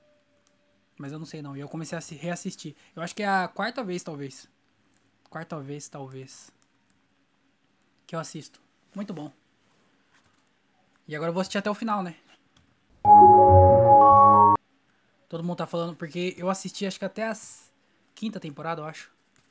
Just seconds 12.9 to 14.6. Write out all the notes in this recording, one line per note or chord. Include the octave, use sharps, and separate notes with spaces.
G#2 G#5
F#4
G#2
C#5
F#2
C#5
A#2 C#5
G#5
G#2
C#6
G#2 C#6
A#5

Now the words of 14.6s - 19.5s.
Todo mundo tá falando, porque eu assisti acho que até a quinta temporada, eu acho.